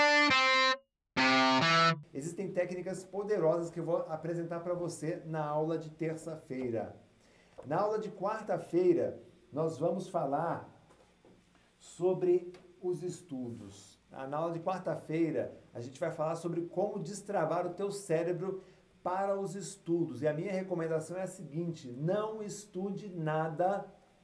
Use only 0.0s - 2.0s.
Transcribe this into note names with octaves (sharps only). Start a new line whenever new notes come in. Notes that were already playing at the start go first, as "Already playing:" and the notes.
Already playing: D4
C4
C3
E3